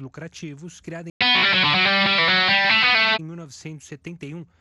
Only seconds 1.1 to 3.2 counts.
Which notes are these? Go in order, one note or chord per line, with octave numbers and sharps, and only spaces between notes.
B3
F#3
G3
F#3
D3
F#3
G3
G3
E3
F#3
G3
A3
B3
A3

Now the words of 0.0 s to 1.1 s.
lucrativos, criada